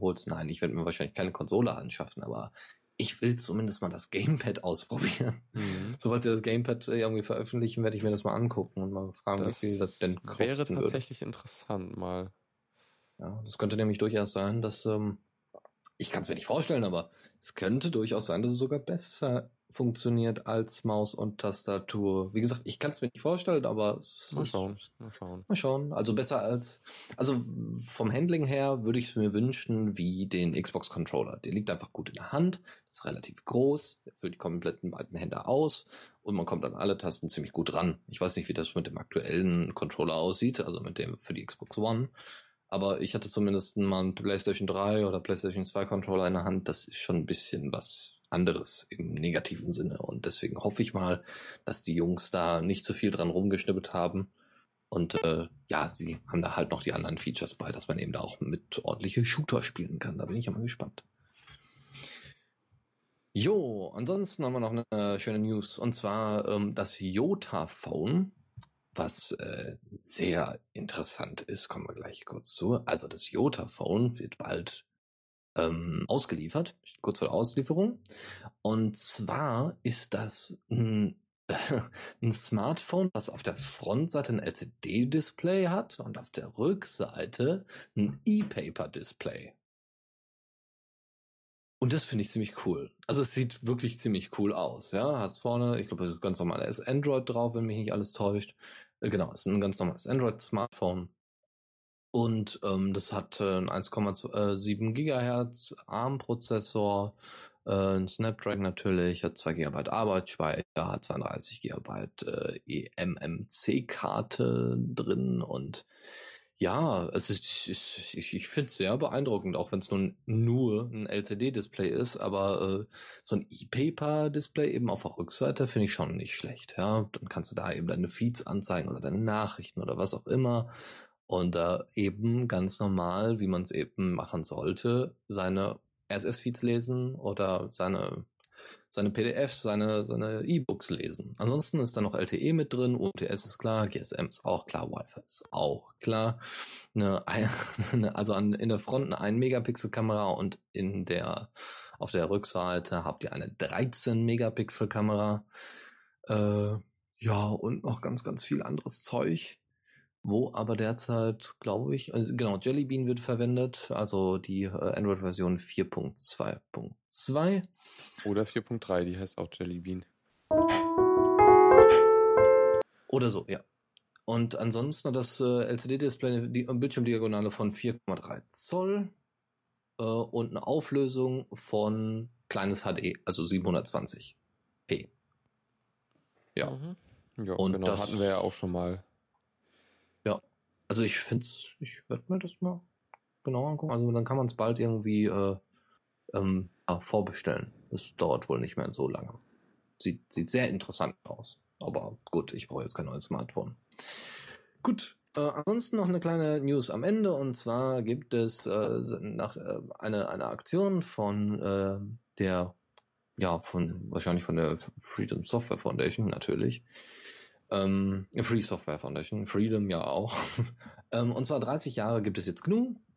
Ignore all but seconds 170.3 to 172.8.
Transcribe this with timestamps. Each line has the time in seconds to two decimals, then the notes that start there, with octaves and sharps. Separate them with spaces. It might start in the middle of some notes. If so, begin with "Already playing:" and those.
170.51 D#4
170.57 E4
170.98 F#4
171.17 E4
171.39 G#4
171.47 F#4
171.71 C5
171.78 A4
172.37 C5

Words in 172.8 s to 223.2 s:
Oder so, ja. Und ansonsten das äh, LCD-Display, die Bildschirmdiagonale von 4,3 Zoll äh, und eine Auflösung von kleines HD, also 720p. Ja. Mhm. Ja, und genau, das hatten wir ja auch schon mal. Also ich finde es, ich werde mir das mal genauer angucken. Also dann kann man es bald irgendwie äh, ähm, ah, vorbestellen. Das dauert wohl nicht mehr so lange. Sieht, sieht sehr interessant aus. Aber gut, ich brauche jetzt kein neues Smartphone. Gut, äh, ansonsten noch eine kleine News am Ende und zwar gibt es äh, nach äh, eine eine Aktion von äh, der ja von wahrscheinlich von der Freedom Software Foundation natürlich ähm, Free Software Foundation, Freedom ja auch. ähm, und zwar 30 Jahre gibt es jetzt GNU